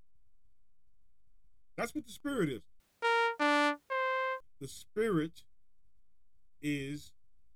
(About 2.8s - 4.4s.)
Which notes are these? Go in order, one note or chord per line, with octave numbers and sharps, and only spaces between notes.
A#4
D4
C5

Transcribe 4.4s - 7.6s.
The Spirit is